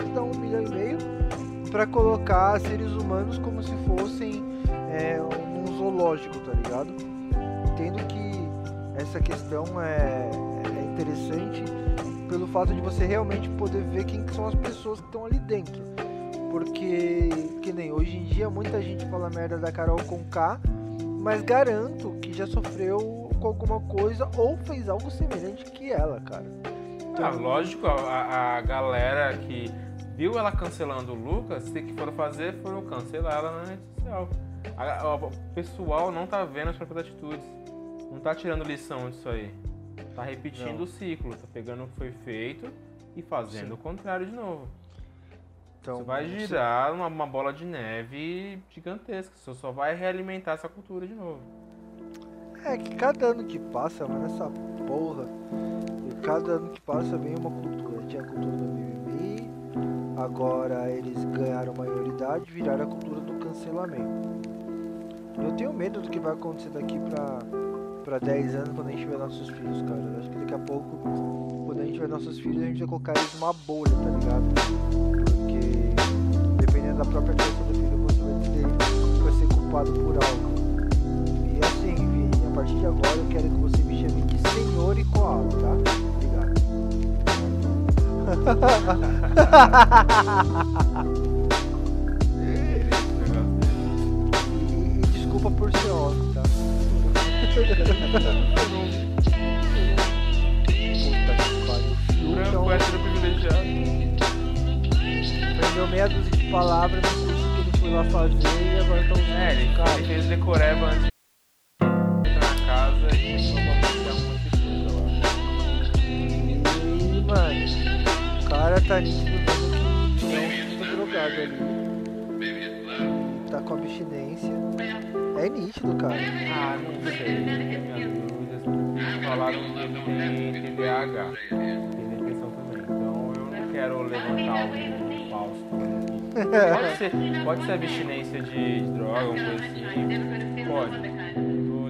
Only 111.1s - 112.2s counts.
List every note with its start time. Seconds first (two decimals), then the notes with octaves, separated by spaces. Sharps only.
111.81 G#2 F3 B3